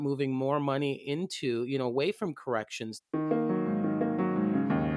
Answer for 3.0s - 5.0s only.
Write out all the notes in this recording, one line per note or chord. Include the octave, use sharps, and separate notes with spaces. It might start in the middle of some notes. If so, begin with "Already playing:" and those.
D#3
A#3
F#3
G#2
D#3
A#3
F#3
G#2
C#3
D#2